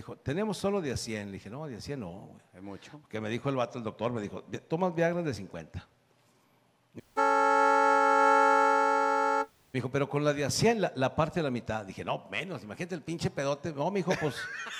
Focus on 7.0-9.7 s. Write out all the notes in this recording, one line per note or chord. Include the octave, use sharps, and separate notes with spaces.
C#4 A4